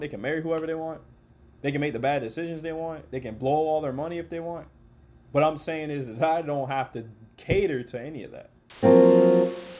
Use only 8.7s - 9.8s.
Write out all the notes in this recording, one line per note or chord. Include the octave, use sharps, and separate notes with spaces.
F3 F#3 A#3 C4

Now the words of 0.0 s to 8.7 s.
They can marry whoever they want. They can make the bad decisions they want. They can blow all their money if they want. What I'm saying is, is I don't have to cater to any of that.